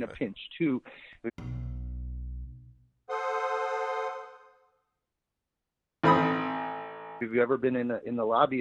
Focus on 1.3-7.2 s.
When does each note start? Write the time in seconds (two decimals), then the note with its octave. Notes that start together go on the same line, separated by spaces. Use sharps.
1.38 B1
3.09 A4 C5 F#5 C6 D#6
6.03 A1 C4 B5 D#6